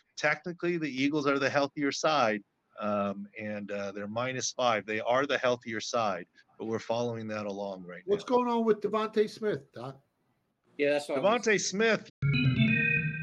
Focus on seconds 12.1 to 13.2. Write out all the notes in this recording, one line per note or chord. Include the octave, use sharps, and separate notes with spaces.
C#3
B3
C3
A3
D#3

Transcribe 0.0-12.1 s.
technically, the Eagles are the healthier side, um, and uh, they're minus five. They are the healthier side, but we're following that along right What's now. going on with DeVonta Smith, Doc? Yeah, that's what DeVonta Smith.